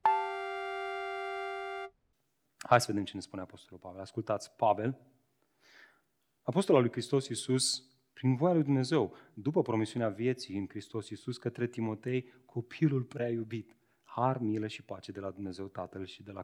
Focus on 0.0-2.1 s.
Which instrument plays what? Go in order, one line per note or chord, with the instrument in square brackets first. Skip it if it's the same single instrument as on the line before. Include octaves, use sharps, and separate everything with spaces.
[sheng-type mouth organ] G4 F5 [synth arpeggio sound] A5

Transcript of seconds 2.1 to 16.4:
Hai să vedem ce ne spune Apostolul Pavel. Ascultați, Pavel, Apostolul lui Hristos Iisus, prin voia lui Dumnezeu, după promisiunea vieții în Hristos Iisus către Timotei, copilul prea iubit, har, milă și pace de la Dumnezeu Tatăl și de la